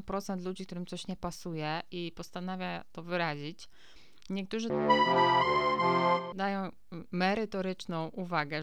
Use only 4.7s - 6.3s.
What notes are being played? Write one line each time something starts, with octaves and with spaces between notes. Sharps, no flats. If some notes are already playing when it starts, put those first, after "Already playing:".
Already playing: D2
B5
C3 F3
B5
D2 C6
C3 F3 C6